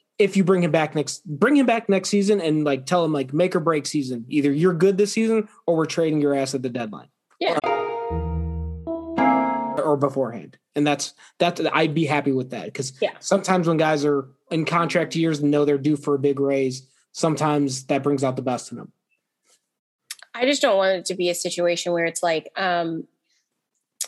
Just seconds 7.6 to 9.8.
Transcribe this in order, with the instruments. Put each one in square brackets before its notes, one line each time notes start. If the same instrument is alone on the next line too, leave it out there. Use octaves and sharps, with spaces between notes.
[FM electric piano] G#4 D#6 [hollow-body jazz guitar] A#4 F5
[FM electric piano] D#2 E3
E4
[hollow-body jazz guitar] D3 A#3 C4 [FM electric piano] E5 G#5 D6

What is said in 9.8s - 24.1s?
or, or beforehand. And that's that I'd be happy with that because Yeah. sometimes when guys are in contract years and know they're due for a big raise, sometimes that brings out the best in them. I just don't want it to be a situation where it's like, um,